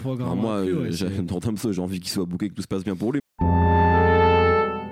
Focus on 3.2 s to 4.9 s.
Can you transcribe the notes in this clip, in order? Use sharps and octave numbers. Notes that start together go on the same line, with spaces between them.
F2 B2 G3 G#3 A5
A4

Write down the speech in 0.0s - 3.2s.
Alors moi, plus, euh, ouais, j'ai- dans Damso, j'ai envie qu'il soit booké, que tout se passe bien pour lui.